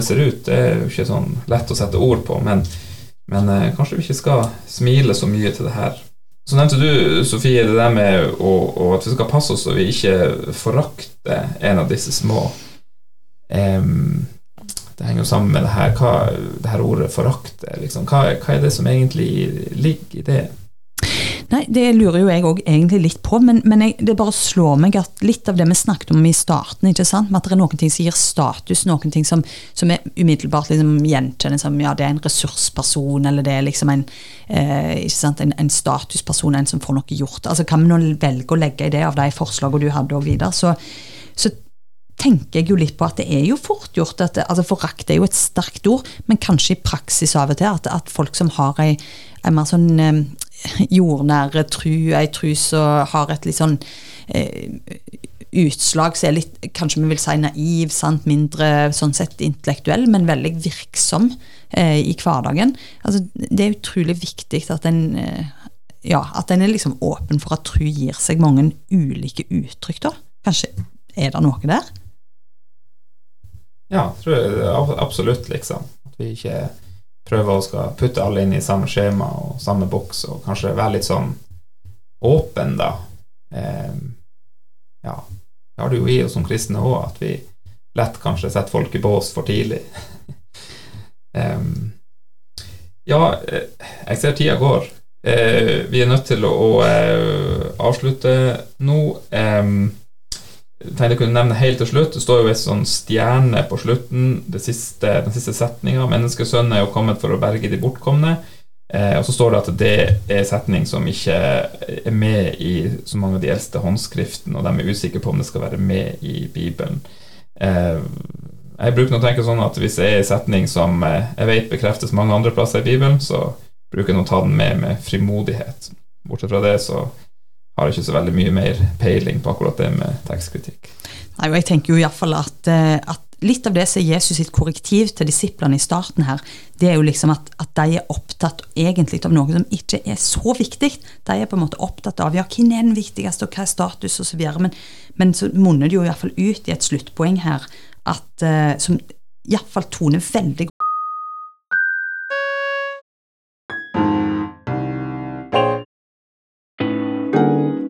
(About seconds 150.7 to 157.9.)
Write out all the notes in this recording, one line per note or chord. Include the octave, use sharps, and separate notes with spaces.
D#6
F#6 G6
C#5
G#6
F2 G#2 D#3
C2 D#3
A#1 G#4 C5 C#5 G5 F7
A2 C#4 D#4 B4
D3 G3 A#3 F4 G#4 A#4 F#5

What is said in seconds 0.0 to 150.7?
det ser ut, det er jo ikke sånn lett å sette ord på, men, men eh, kanskje vi ikke skal smile så mye til det her så nevnte du, Sofie, det der med å, å, at vi skal passe oss så vi ikke forakter en av disse små. Um, det henger jo sammen med det her, hva, det her ordet 'forakte'. Liksom. Hva, hva, er det som egentlig ligger i det? Nei, Det lurer jo jeg òg egentlig litt på, men, men jeg, det bare slår meg at litt av det vi snakket om i starten, ikke sant, at det er noen ting som gir status, noen ting som, som er umiddelbart liksom gjenkjennes som ja, det er en ressursperson, eller det er liksom en, eh, en, en, statusperson, en som får noe gjort. Altså Kan vi nå velge å legge i det av de forslagene du hadde, og videre, så, så tenker jeg jo litt på at det er jo fort gjort at altså Forakt er jo et sterkt ord, men kanskje i praksis av og til at, at folk som har ei, ei mer sånn eh, jordnære tru, ei tru som har et litt sånn eh, utslag som er litt, kanskje vi vil si naiv, sant? mindre sånn sett intellektuell, men veldig virksom eh, i hverdagen. Altså, det er utrolig viktig at en eh, ja, at en er liksom åpen for at tru gir seg mange ulike uttrykk. da. Kanskje er det noe der? Ja, tror jeg absolutt, liksom. At vi ikke prøve å skal putte alle inn i samme skjema og samme boks, og kanskje være litt sånn åpen, da. Eh, ja, vi har det jo i oss som kristne òg, at vi lett kanskje setter folk i bås for tidlig. eh, ja, jeg ser tida går. Eh, vi er nødt til å eh, avslutte nå. Eh, tenkte jeg kunne nevne helt til slutt. Det står jo ei sånn stjerne på slutten. Siste, den siste setninga. 'Menneskesønnen er jo kommet for å berge de bortkomne'. Eh, og så står det at det er en setning som ikke er med i så mange av de eldste håndskriftene, og de er usikre på om det skal være med i Bibelen. Eh, jeg bruker å tenke sånn at hvis det er en setning som eh, jeg vet bekreftes mange andre plasser i Bibelen, så bruker jeg å ta den med med frimodighet. Bortsett fra det så har ikke så veldig mye mer peiling på akkurat det med tekstkritikk. Nei, og jeg tenker jo iallfall at, eh, at litt av det som er Jesus sitt korrektiv til disiplene i starten her, det er jo liksom at, at, de er opptatt egentlig av noe som ikke er så viktig. De er på en måte opptatt av ja, hvem er den viktigste, og hva er status, osv. Men, men så munner det jo iallfall ut i et sluttpoeng her at, uh, som iallfall toner veldig